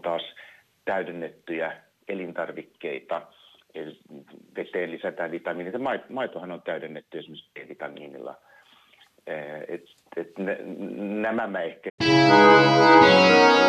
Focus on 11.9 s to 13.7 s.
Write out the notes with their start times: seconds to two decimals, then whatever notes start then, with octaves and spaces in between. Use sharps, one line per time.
12.01 C#3 E4
12.26 G#3 D#4 G#4 B4
12.51 C#3
12.77 G#3 D#4 G#4 B4
13.02 F#3 C#4
13.27 B3 D#4 A#4
13.53 F#3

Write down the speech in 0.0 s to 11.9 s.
taas täydennettyjä elintarvikkeita, eli veteen lisätään vitamiinit. Maitohan on täydennetty esimerkiksi D-vitamiinilla. Et, et nämä mä ehkä